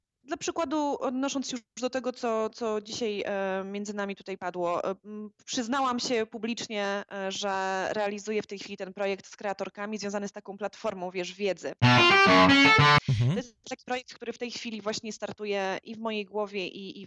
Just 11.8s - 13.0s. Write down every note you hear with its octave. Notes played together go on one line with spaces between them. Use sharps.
B2
F4
G4
F#2
C#4
A4
D3